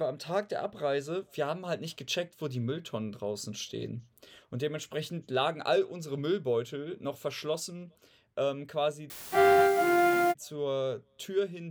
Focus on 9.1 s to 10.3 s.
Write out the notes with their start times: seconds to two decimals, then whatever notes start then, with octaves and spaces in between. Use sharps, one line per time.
9.34 G4 F5
9.78 F4 F5